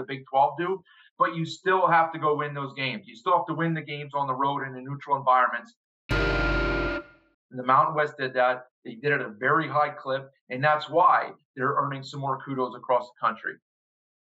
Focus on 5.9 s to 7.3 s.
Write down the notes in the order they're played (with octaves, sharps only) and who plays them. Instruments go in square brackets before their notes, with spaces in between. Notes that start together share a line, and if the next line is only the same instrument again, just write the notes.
[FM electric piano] G1 [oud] C3 D#3 F3 [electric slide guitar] D4 E4 F4 [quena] F6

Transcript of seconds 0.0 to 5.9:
the Big 12 do. But you still have to go win those games. You still have to win the games on the road in a neutral environments.